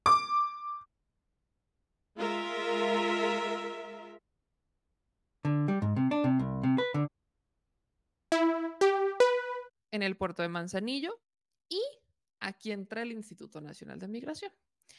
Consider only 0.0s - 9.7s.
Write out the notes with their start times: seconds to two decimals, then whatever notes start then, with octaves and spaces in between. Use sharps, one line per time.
0.06 D6
2.17 G#3 F4 A#4 E5
5.45 D3
5.68 G3
5.82 G#2
5.96 C3
6.11 D4
6.24 C3
6.39 C2
6.63 C3
6.78 B4
6.94 D3
8.32 E4
8.81 G4
9.20 B4